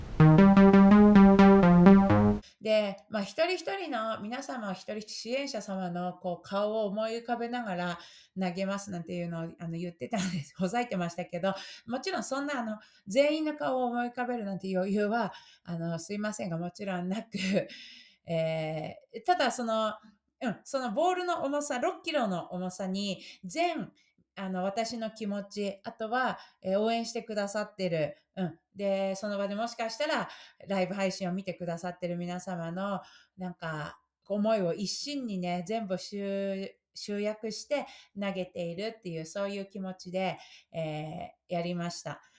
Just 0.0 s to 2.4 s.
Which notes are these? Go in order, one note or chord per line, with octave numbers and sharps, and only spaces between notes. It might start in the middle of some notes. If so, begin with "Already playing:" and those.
D#3
G3
G3
G3
G#3
G3
G3
F3
G3
G#2